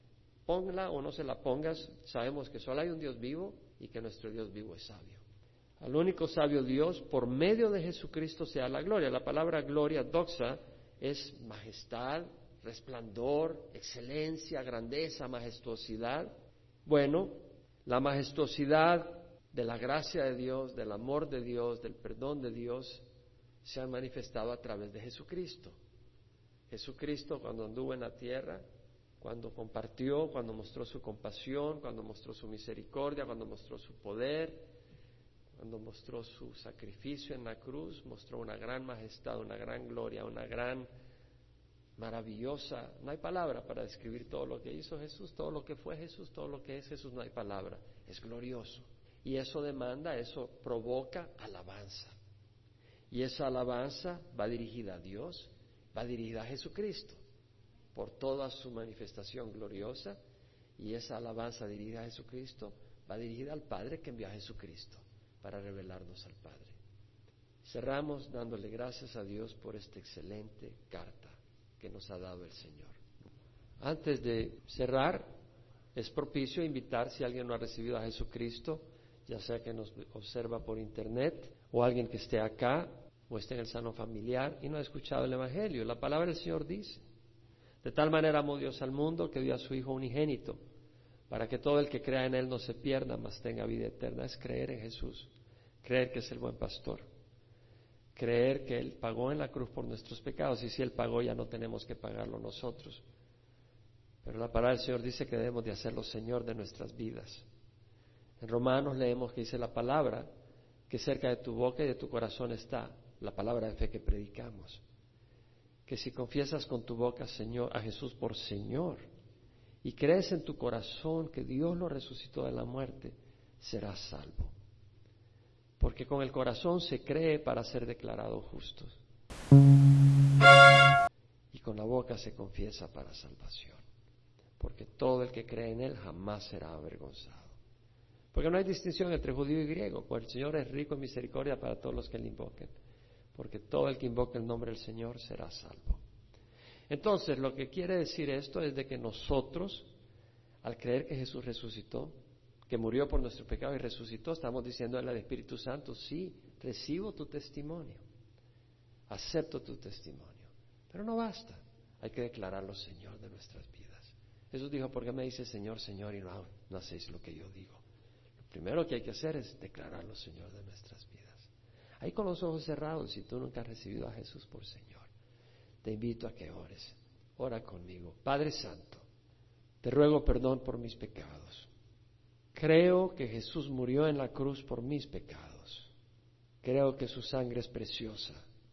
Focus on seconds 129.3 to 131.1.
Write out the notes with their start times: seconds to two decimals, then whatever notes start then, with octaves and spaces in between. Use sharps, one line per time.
129.52 C#3
130.42 C#5 F5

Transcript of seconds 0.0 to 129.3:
Póngala o no se la pongas, sabemos que solo hay un Dios vivo y que nuestro Dios vivo es sabio. Al único sabio Dios, por medio de Jesucristo sea la gloria. La palabra gloria, doxa, es majestad, resplandor, excelencia, grandeza, majestuosidad. Bueno, la majestuosidad de la gracia de Dios, del amor de Dios, del perdón de Dios, se han manifestado a través de Jesucristo. Jesucristo cuando anduvo en la tierra, cuando compartió, cuando mostró su compasión, cuando mostró su misericordia, cuando mostró su poder, cuando mostró su sacrificio en la cruz, mostró una gran majestad, una gran gloria, una gran maravillosa, no hay palabra para describir todo lo que hizo Jesús, todo lo que fue Jesús, todo lo que es Jesús, no hay palabra, es glorioso. Y eso demanda, eso provoca alabanza. Y esa alabanza va dirigida a Dios, va dirigida a Jesucristo, por toda su manifestación gloriosa. Y esa alabanza dirigida a Jesucristo va dirigida al Padre que envió a Jesucristo para revelarnos al Padre. Cerramos dándole gracias a Dios por esta excelente carta que nos ha dado el Señor. Antes de cerrar, es propicio invitar si alguien no ha recibido a Jesucristo ya sea que nos observa por internet o alguien que esté acá o esté en el sano familiar y no ha escuchado el Evangelio. La palabra del Señor dice, de tal manera amó Dios al mundo que dio a su Hijo unigénito, para que todo el que crea en Él no se pierda, mas tenga vida eterna. Es creer en Jesús, creer que es el buen pastor, creer que Él pagó en la cruz por nuestros pecados y si Él pagó ya no tenemos que pagarlo nosotros. Pero la palabra del Señor dice que debemos de hacerlo Señor de nuestras vidas. En Romanos leemos que dice la palabra que cerca de tu boca y de tu corazón está la palabra de fe que predicamos. Que si confiesas con tu boca Señor, a Jesús por Señor y crees en tu corazón que Dios lo resucitó de la muerte, serás salvo. Porque con el corazón se cree para ser declarado justo